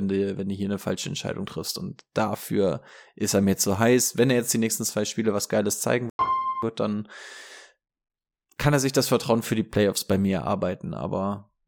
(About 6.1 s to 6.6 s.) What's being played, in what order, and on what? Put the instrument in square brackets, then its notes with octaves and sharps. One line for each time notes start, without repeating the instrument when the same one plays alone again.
[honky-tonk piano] C6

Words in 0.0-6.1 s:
wenn du, wenn du hier eine falsche Entscheidung triffst. Und dafür ist er mir zu heiß. Wenn er jetzt die nächsten zwei Spiele was Geiles zeigen